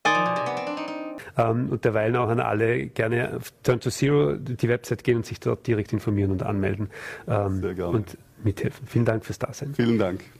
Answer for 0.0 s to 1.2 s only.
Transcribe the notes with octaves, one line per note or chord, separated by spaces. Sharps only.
D#3 D5 G#5 C6 D#6
F3
B2
C3
B3
C4
D4
D#4
D#4